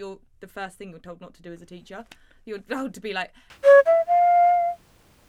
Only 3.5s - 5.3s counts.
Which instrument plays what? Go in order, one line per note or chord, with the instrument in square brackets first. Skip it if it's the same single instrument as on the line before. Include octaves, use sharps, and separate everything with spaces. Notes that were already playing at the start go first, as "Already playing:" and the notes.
[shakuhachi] C#5
E5
F5